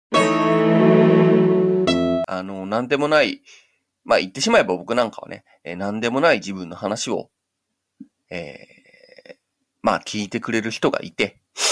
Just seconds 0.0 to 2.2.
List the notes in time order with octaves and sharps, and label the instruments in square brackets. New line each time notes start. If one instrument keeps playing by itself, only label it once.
[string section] E3 A3 [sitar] D#4 C#5 E5
[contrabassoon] F#3
[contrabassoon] F2 [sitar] E5